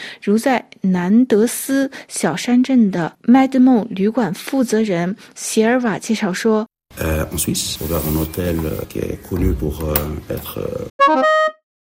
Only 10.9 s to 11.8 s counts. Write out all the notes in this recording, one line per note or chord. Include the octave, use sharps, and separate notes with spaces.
C#5
D#4
C4
D#5